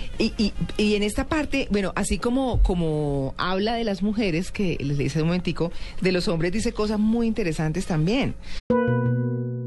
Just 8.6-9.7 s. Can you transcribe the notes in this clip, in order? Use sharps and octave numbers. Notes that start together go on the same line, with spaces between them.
A#3 B4
B2
B2